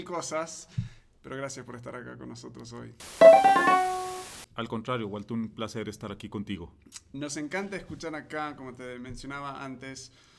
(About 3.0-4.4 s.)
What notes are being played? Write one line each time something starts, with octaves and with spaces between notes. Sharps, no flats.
E5
G5
G4
F4
F#4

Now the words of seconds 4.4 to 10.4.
Al contrario, Walter, un placer estar aquí contigo. Nos encanta escuchar acá, como te mencionaba antes,